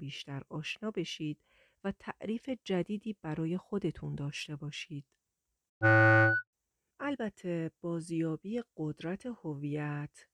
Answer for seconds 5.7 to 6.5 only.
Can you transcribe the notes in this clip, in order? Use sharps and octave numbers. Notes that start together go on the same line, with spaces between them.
A2 F#6